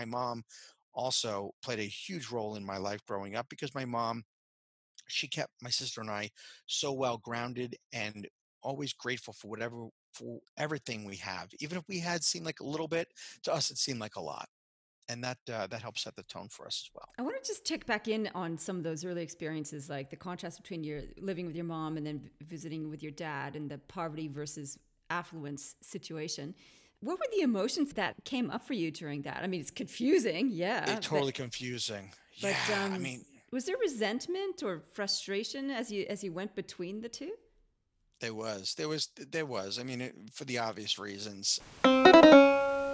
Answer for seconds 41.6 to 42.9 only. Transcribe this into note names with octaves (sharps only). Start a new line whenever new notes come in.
C4
F#4
E4
D#4
C#4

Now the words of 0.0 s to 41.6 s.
mom also played a huge role in my life growing up because my mom she kept my sister and I so well grounded and always grateful for whatever for everything we have. Even if we had seemed like a little bit, to us it seemed like a lot. And that uh, that helps set the tone for us as well. I want to just check back in on some of those early experiences, like the contrast between your living with your mom and then visiting with your dad, and the poverty versus affluence situation. What were the emotions that came up for you during that? I mean, it's confusing, yeah. It's totally but, confusing. But, yeah, um, I mean, was there resentment or frustration as you as you went between the two? There was. There was. There was. I mean, it, for the obvious reasons.